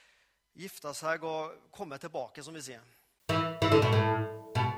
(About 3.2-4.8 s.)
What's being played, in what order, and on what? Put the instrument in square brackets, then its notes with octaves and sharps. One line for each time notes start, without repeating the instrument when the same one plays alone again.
[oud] E3
E3
D3
B2
A2
B2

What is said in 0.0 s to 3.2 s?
gifta seg og kommet tilbake, som vi sier.